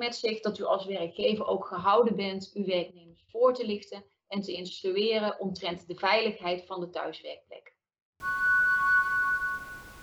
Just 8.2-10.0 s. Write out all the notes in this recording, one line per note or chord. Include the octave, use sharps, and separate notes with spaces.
C#6 F#6